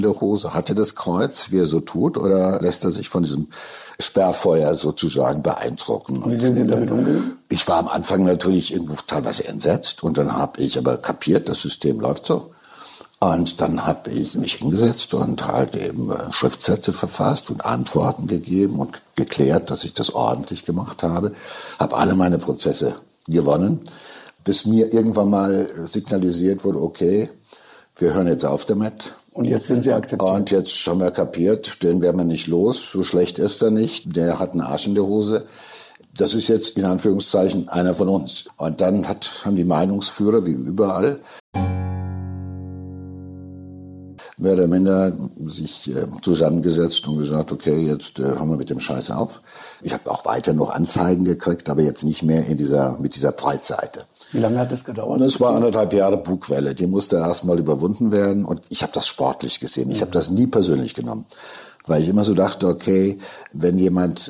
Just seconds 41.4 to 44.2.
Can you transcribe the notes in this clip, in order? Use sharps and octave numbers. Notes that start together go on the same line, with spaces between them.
F#2 C#3 C#4 G5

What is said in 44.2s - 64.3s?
mehr oder minder sich äh, zusammengesetzt und gesagt, okay, jetzt äh, hören wir mit dem Scheiß auf. Ich habe auch weiter noch Anzeigen gekriegt, aber jetzt nicht mehr in dieser, mit dieser Breitseite. Wie lange hat das gedauert? Das war anderthalb Jahre Bugwelle. Die musste erstmal überwunden werden und ich habe das sportlich gesehen. Ich mhm. habe das nie persönlich genommen weil ich immer so dachte, okay, wenn jemand